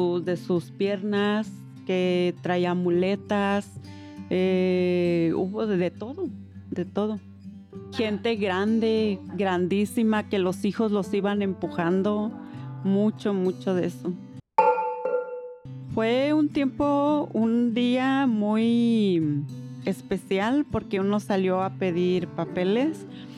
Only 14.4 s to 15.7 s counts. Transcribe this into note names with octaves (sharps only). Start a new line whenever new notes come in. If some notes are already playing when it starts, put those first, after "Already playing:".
B4 A5
B4